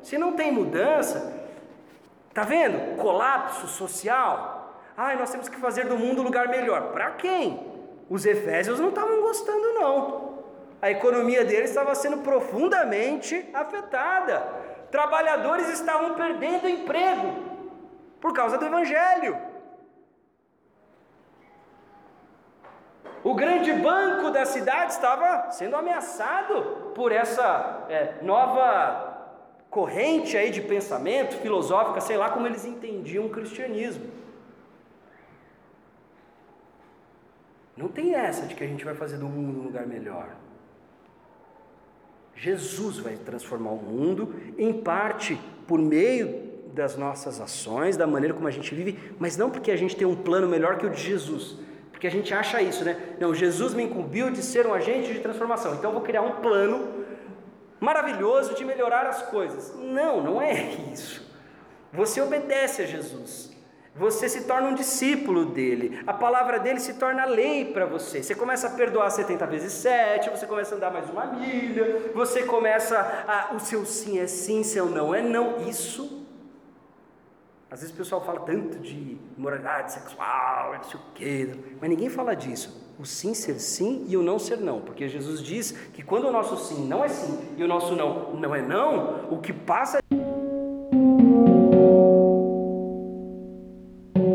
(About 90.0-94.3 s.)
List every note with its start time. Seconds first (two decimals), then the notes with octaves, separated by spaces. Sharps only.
90.11 C#4
90.92 C4
91.19 A#3
91.46 F#3
91.72 F#3
94.16 F#3